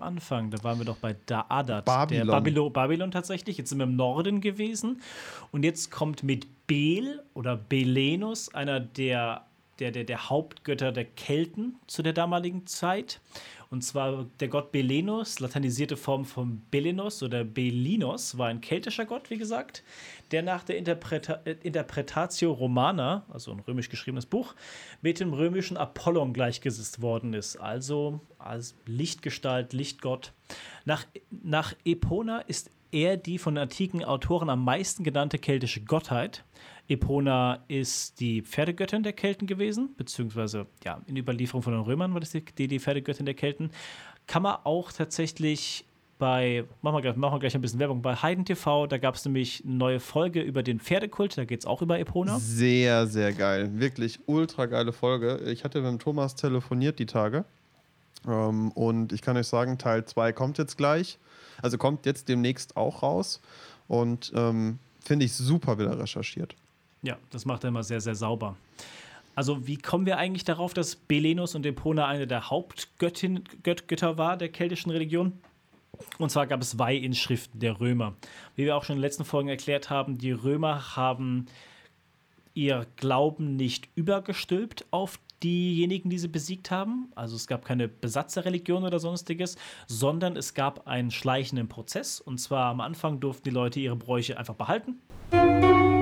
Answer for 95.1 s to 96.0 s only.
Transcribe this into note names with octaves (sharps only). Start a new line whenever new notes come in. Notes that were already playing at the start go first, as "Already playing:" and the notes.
G2 F4
F#4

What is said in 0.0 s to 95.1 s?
Anfang? Da waren wir doch bei Daadat, Babylon. der Babylon, Babylon tatsächlich. Jetzt sind wir im Norden gewesen und jetzt kommt mit Bel oder Belenus, einer der der, der, der Hauptgötter der Kelten zu der damaligen Zeit. Und zwar der Gott Belenus, lateinisierte Form von Belenus oder Belinos, war ein keltischer Gott, wie gesagt, der nach der Interpreta äh, Interpretatio Romana, also ein römisch geschriebenes Buch, mit dem römischen Apollon gleichgesetzt worden ist. Also als Lichtgestalt, Lichtgott. Nach, nach Epona ist er die von antiken Autoren am meisten genannte keltische Gottheit. Epona ist die Pferdegöttin der Kelten gewesen, beziehungsweise ja, in Überlieferung von den Römern war das die, die, Pferdegöttin der Kelten. Kann man auch tatsächlich bei, machen wir, machen wir gleich ein bisschen Werbung, bei Heiden TV, da gab es nämlich eine neue Folge über den Pferdekult, da geht es auch über Epona. Sehr, sehr geil. Wirklich ultra geile Folge. Ich hatte mit dem Thomas telefoniert die Tage. Ähm, und ich kann euch sagen, Teil 2 kommt jetzt gleich. Also kommt jetzt demnächst auch raus. Und ähm, finde ich super wieder recherchiert. Ja, das macht er immer sehr, sehr sauber. Also, wie kommen wir eigentlich darauf, dass Belenus und Epona eine der Hauptgöttin, Gött, Götter war der keltischen Religion? Und zwar gab es Weihinschriften der Römer. Wie wir auch schon in den letzten Folgen erklärt haben, die Römer haben ihr Glauben nicht übergestülpt auf diejenigen, die sie besiegt haben. Also es gab keine Besatzerreligion oder sonstiges, sondern es gab einen schleichenden Prozess. Und zwar am Anfang durften die Leute ihre Bräuche einfach behalten.